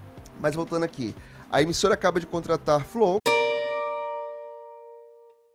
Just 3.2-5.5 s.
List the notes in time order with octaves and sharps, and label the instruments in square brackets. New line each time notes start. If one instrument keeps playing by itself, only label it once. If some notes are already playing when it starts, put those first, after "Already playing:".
[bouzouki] A#4 D5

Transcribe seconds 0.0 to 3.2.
Mas voltando aqui, a emissora acaba de contratar Flow,